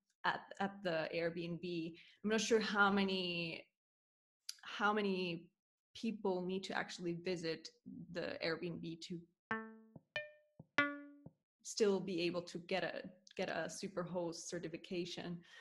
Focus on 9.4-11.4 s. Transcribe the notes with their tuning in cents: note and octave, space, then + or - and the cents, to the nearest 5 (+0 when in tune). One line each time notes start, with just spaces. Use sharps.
A3 +10
D5 +40
D4 -40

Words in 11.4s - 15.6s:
still be able to get a get a super host certification.